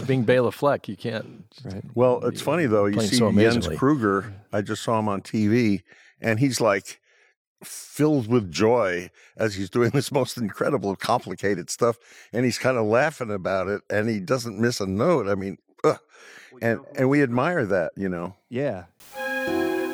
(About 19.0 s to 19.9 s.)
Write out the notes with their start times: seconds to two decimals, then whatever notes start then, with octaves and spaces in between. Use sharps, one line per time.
19.15 C4 C5 G#5
19.47 E4 F#4